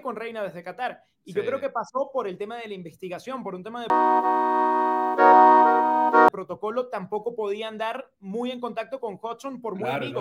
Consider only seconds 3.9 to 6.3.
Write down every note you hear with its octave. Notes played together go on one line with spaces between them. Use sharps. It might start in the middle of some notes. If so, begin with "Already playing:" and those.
Already playing: B3 D#4 F#4
B3 D#4 F#4
B3 D#4 F#4 A#4 C#5
F#4 A#4
B3 D#4 F#4 A#4